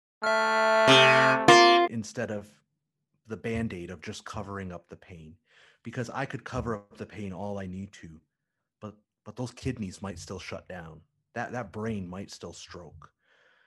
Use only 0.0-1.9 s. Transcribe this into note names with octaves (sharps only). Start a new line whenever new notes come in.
A3 E5 F6
C3
A#3 F4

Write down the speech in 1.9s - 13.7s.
Instead of the band aid of just covering up the pain, because I could cover up the pain all I need to, but but those kidneys might still shut down. That that brain might still stroke.